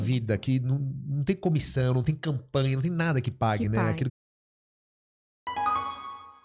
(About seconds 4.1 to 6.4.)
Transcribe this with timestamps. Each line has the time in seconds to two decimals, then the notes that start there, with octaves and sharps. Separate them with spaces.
5.47 B5
5.56 G#5
5.66 D#6
5.76 C#6